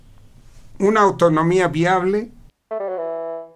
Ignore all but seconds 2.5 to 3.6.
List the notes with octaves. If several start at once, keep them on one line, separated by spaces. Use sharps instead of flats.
A3
G3
F#3
E3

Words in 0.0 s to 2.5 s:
una autonomía viable